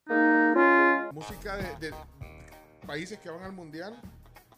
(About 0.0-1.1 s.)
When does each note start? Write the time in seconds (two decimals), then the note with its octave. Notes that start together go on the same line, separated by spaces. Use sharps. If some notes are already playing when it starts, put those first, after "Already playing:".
0.09 G#3 A#3 D#4
0.32 G#3
0.54 G#3 C#4 F4
0.77 G#3